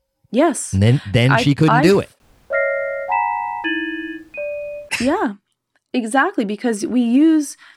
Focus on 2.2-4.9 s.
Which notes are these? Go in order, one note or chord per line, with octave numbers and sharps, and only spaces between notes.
C#5 D#5 E5 F6 A#6 C7
F#5 G#5 A#5 B5 B6 E7
D#4 E4 G#6 A6 D#7 F#7
D5 D#7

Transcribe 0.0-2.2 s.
Yes. And then then I- she couldn't I- do it.